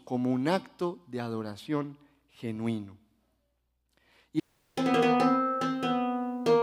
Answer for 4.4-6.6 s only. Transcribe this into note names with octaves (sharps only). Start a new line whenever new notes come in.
C4
B3
A#3
B3
C4
C4
B3
A#3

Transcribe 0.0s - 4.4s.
como un acto de adoración genuino. Y